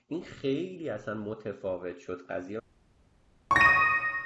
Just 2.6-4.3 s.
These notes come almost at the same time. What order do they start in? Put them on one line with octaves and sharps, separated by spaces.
C#6 A#6 D#7 D#6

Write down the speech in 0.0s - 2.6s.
این خیلی اصلا متفاوت شد. قضیه